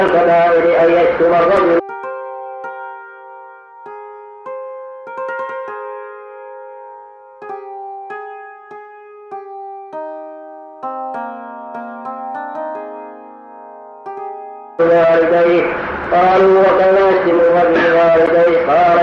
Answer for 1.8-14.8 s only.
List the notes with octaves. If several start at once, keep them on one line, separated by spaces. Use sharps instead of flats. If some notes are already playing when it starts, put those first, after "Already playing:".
Already playing: G4
A#4
C5
A#4
G#4
C5
A#4
C5
A#4
C5
A#4
G#4
G#4
G4
G#4
G#4
G4
D#4
C4
A#3
A#3
C4
D4
D#4
G#4
G4
G#4